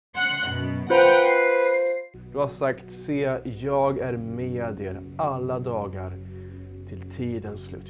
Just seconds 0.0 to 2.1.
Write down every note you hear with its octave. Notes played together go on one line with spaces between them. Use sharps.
F#5 C6 F#6
F#2 B2
F4 B4 C5 F#5 G5 A#5
C7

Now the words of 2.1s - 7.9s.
Du har sagt, se, jag är med er alla dagar till tidens slut.